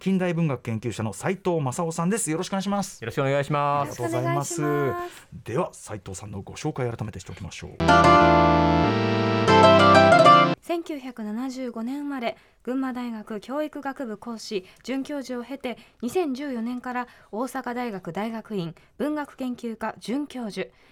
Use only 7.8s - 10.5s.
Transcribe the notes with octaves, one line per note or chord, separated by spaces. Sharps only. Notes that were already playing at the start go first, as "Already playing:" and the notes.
Already playing: E2 E3 G3
D4 F4
D4 F4
E2 E3 A3
A2 G3 A#3 E4
G2 E3 G3 C4 E4 A4 C5
C5 E5
D5 F5
E5 G5
D3 F3 C4 E4 F5
E5
D5 F5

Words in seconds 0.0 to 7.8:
近代文学研究者の斉藤正夫さんです。よろしくお願いします。よろしくお願いします。ありがとうございます。では斉藤さんのご紹介改めてしておきましょう。